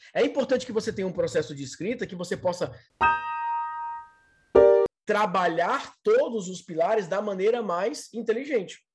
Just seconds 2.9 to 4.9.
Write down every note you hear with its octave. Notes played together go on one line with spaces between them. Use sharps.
A#5 D#6 G6 E7
G4 A#4 D5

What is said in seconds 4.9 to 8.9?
trabalhar todos os pilares da maneira mais inteligente.